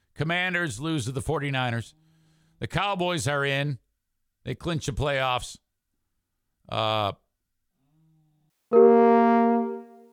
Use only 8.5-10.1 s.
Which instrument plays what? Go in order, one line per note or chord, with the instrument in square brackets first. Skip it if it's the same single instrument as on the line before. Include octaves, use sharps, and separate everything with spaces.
[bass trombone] A#3 [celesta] G4 A#4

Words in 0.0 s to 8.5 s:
Commanders lose to the 49ers. The Cowboys are in. They clinch the playoffs. Uh,